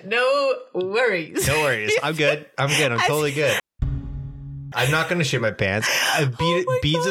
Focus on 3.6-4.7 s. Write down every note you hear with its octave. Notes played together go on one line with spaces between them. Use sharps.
C#3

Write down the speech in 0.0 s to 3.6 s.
No worries. No worries. I'm good. I'm good. I'm totally good.